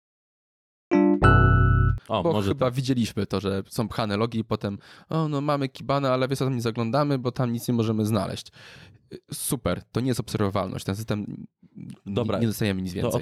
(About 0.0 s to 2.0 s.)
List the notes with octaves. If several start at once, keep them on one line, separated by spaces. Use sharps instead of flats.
G3 D4 F4
G#1 F#2 B2 E6 F#6